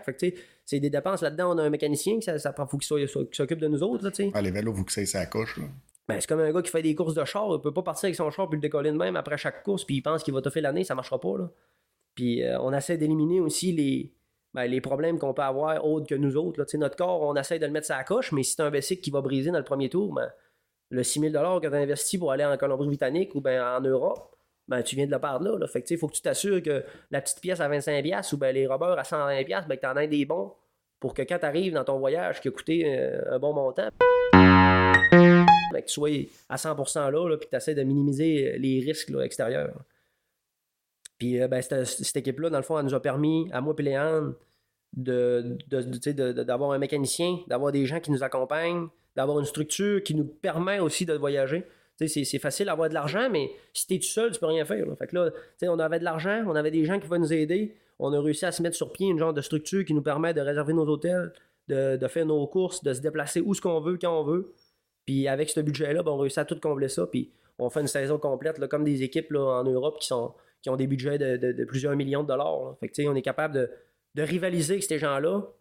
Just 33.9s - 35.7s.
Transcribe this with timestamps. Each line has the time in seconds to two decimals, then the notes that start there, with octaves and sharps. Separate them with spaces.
34.01 B4
34.33 F#2
34.94 A#6
35.12 F3
35.48 G#5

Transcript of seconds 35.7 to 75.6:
ben, que tu sois à 100% là, là puis que tu essaies de minimiser les risques extérieurs. Puis euh, ben, cette, équipe-là, dans le fond, elle nous a permis, à moi et Léandre, de, d'avoir un mécanicien, d'avoir des gens qui nous accompagnent, d'avoir une structure qui nous permet aussi de voyager. C'est, facile d'avoir de l'argent, mais si t'es tout seul, tu peux rien faire. Fait que là, on avait de l'argent, on avait des gens qui veulent nous aider. On a réussi à se mettre sur pied une genre de structure qui nous permet de réserver nos hôtels, de, de faire nos courses, de se déplacer où ce qu'on veut, quand on veut. Puis avec ce budget-là, ben, on réussit à tout combler ça. Puis on fait une saison complète, là, comme des équipes là, en Europe qui, sont, qui ont des budgets de, de- de plusieurs millions de dollars. là. Fait que, tu on est capable de, de rivaliser avec ces gens-là